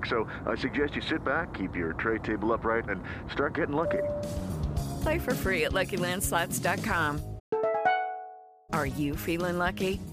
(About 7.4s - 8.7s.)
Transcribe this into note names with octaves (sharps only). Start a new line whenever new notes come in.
A4
E5
G#5
F#5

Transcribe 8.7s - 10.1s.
Are you feeling lucky?